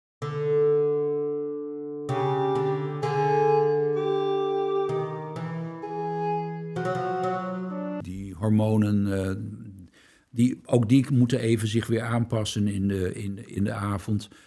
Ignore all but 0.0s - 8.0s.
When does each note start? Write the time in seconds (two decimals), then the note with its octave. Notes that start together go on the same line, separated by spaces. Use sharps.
0.22 D3
2.09 C#3 G4
2.55 D3
3.03 D3 G#4
3.96 G4
4.89 D#3
5.36 E3
5.83 G#4
6.76 F3 F#4
6.85 F#3
6.95 F3
7.23 F#3
7.71 D4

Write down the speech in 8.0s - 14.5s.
die hormonen, die, ook die moeten even zich weer aanpassen in de, in, in de avond.